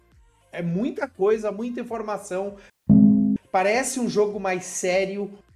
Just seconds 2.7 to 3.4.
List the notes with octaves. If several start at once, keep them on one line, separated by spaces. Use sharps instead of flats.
G#3 C4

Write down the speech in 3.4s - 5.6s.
Parece um jogo mais sério,